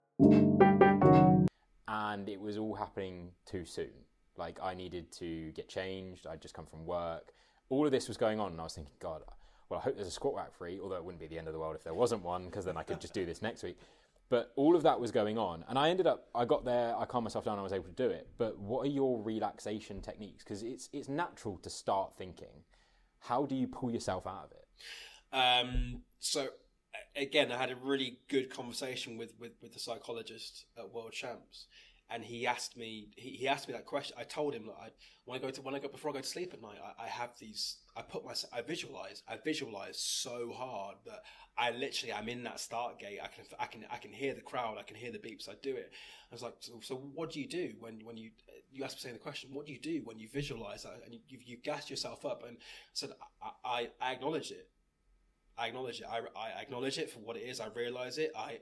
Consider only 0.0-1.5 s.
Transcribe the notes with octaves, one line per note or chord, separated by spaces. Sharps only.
G2 D3 A3 D#4
G3 G4
G3 G4
F#1 F#2 D#3 F#3 F#4